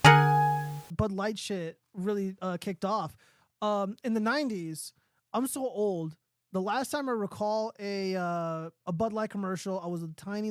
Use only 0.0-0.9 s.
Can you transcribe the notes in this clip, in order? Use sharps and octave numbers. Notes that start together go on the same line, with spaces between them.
D3 G#4 A#4 F#5 G#5